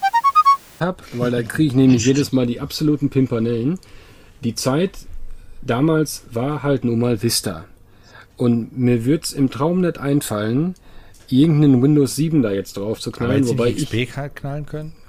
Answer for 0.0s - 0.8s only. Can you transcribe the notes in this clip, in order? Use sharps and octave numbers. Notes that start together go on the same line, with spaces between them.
G5
A#5
C#6
D#6
C#6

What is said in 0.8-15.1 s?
habe, weil da kriege ich nämlich jedes Mal die absoluten Pimpernellen. Die Zeit damals war halt nun mal Vista. Und mir wird's im Traum nicht einfallen, irgendeinen Windows 7 da jetzt drauf zu knallen, wobei ich, XP halt knallen können?